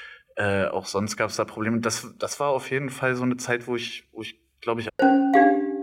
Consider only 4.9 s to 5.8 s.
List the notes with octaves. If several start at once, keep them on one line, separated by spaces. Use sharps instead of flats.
C#4 C5
D4 G4 F5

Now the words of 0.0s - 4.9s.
äh, auch sonst gab es da Probleme. Das, das war auf jeden Fall so eine Zeit, wo ich, wo ich, glaube ich,